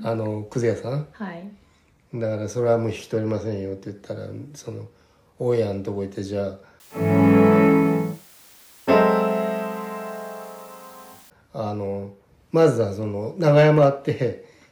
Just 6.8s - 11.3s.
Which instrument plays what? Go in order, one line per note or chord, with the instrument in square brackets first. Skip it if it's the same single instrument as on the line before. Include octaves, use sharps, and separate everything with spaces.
[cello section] G#2 E3 F#3 C#4 A4
[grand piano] F#3 G#3 C4 A4 A#4 E5